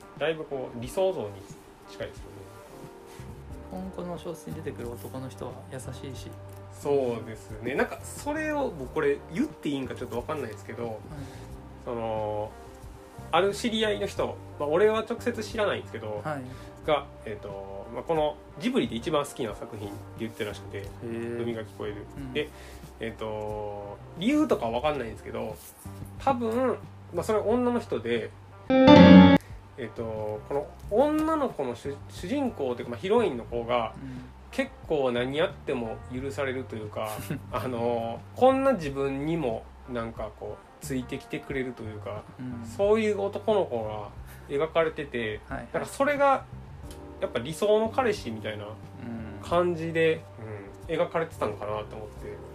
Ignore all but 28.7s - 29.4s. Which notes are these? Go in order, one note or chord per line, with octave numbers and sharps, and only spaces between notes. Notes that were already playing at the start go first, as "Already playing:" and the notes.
Already playing: C4
D4
F#2 C#4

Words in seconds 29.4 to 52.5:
えー、とこの女の子の主主人公というか、まあ、ヒロインの子がうん。結構何やっても許されるというかあのこんな自分にもなんかこうついてきてくれるというかうん。そういう男の子が描かれててはい。なんかそれがやっぱ理想の彼氏みたいなうん。感じで、うん、描かれてたのかなと思って